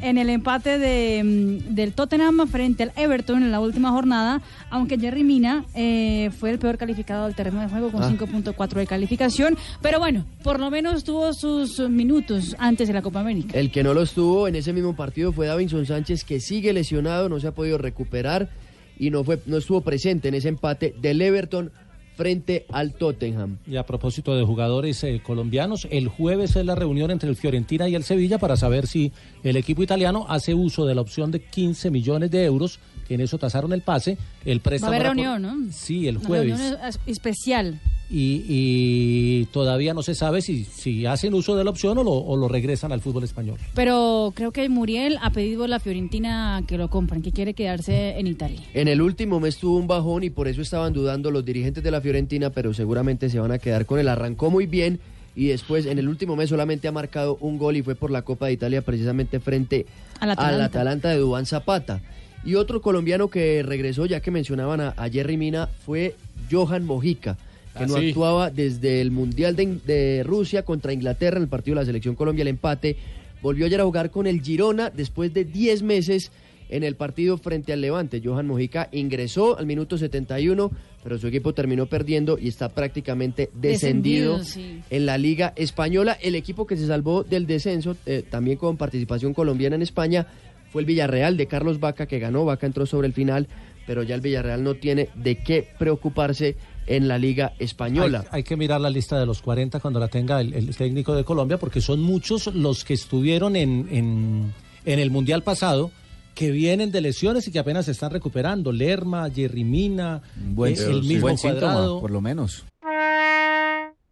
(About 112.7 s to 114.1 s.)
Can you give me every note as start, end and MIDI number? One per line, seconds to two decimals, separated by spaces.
112.85 113.86 63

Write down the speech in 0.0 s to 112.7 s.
En, en el empate de, mm, del Tottenham frente al Everton en la última jornada, aunque Jerry Mina eh, fue el peor calificado del terreno de juego con Ah. 5.4 de calificación, pero bueno, por lo menos tuvo sus minutos antes de la Copa América. El que no lo estuvo en ese mismo partido fue Davinson Sánchez, que sigue lesionado, no se ha podido recuperar y no, fue, no estuvo presente en ese empate del Everton frente al Tottenham. Y a propósito de jugadores eh, colombianos, el jueves es la reunión entre el Fiorentina y el Sevilla para saber si el equipo italiano hace uso de la opción de 15 millones de euros, que en eso tasaron el pase. El Va a préstamo haber reunión, ¿no? Sí, el Una jueves. reunión especial. Y, y todavía no se sabe si, si hacen uso de la opción o lo, o lo regresan al fútbol español. Pero creo que Muriel ha pedido a la Fiorentina que lo compren, que quiere quedarse en Italia. En el último mes tuvo un bajón y por eso estaban dudando los dirigentes de la Fiorentina, pero seguramente se van a quedar con él. Arrancó muy bien y después en el último mes solamente ha marcado un gol y fue por la Copa de Italia precisamente frente Al al Atalanta. Atalanta de Dubán Zapata. Y otro colombiano que regresó, ya que mencionaban a, a Jerry Mina, fue Johan Mojica, que Ah, no sí. actuaba desde el Mundial de, de Rusia contra Inglaterra en el partido de la Selección Colombia, el empate. Volvió ayer a jugar con el Girona después de 10 meses en el partido frente al Levante. Johan Mojica ingresó al minuto 71, pero su equipo terminó perdiendo y está prácticamente descendido, Descendido, sí. en la Liga Española. El equipo que se salvó del descenso, eh, también con participación colombiana en España, fue el Villarreal de Carlos Vaca que ganó, Vaca entró sobre el final, pero ya el Villarreal no tiene de qué preocuparse en la Liga Española. Hay, que mirar la lista de los 40 cuando la tenga el, el técnico de Colombia, porque son muchos los que estuvieron en, en el Mundial pasado que vienen de lesiones y que apenas se están recuperando. Lerma, Jerry Mina, Buen, eh, el mismo buen síntoma, cuadrado. por lo menos.